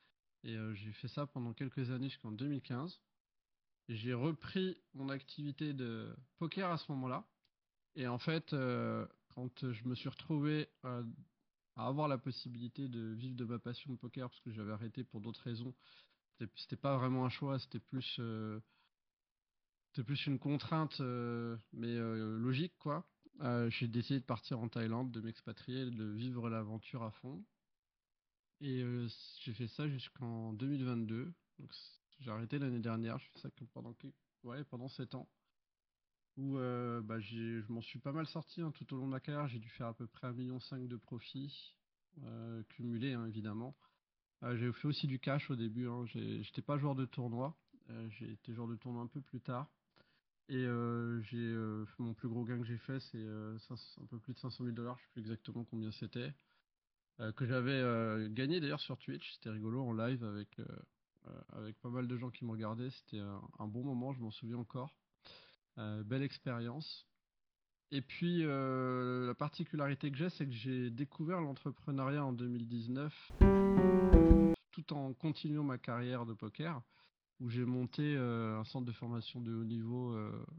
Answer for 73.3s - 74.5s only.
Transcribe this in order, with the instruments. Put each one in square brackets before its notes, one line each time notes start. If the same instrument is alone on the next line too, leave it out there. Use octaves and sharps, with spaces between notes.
[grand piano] G3 [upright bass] A#3
[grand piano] F#3
[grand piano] E3 [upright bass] A3
[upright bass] G3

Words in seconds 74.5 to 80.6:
tout en continuant ma carrière de poker, où j'ai monté euh, un centre de formation de haut niveau euh,